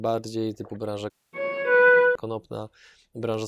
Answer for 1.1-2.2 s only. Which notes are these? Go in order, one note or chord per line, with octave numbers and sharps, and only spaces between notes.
C#5
B4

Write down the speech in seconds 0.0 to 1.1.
bardziej, typu branża